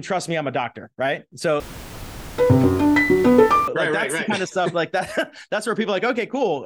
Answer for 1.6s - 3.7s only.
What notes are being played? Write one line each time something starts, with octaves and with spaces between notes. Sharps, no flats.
B4
C3
F#2
D4
B6
F#3
B3
A4
D6